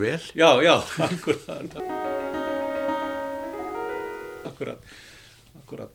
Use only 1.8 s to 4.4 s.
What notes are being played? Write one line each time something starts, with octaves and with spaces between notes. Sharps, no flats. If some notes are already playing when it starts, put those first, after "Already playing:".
Already playing: F#4 G#4
D#4
C#4
C#4
D#4
C#4
D#4
C#4
D#4
C#4
E4
G#4
F#4
G#4
A#4
B4